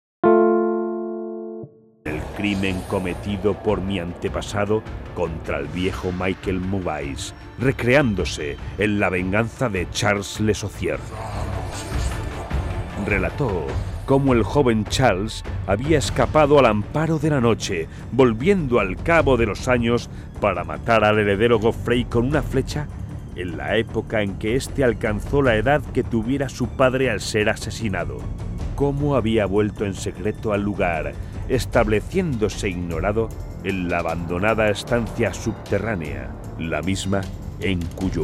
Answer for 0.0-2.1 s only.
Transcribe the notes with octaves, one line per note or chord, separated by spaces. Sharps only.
A3 F4